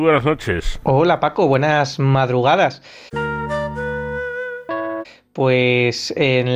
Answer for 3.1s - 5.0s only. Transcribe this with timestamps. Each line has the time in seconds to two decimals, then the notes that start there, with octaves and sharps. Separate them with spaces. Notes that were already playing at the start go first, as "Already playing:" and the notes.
3.13 D2 A#4 A#5
3.48 D5
3.75 B4
4.69 E4 C#5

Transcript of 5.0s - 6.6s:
Pues en